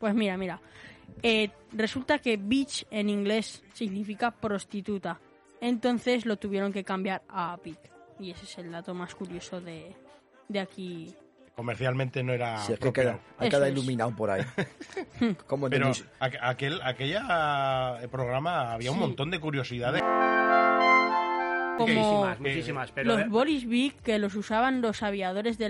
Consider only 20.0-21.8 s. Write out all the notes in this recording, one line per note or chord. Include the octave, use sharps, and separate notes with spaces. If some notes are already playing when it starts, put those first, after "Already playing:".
Already playing: A3 C4 F4
G5
F5
C6
C4 F4 A5
G5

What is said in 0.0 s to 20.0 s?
Pues mira, mira. Eh, resulta que beach en inglés significa prostituta. Entonces lo tuvieron que cambiar a pig. Y ese es el dato más curioso de, de aquí. Comercialmente no era. Si es que queda, hay es. iluminado por ahí. Como Pero el- aqu- aquel aquella eh, programa había un montón de curiosidades.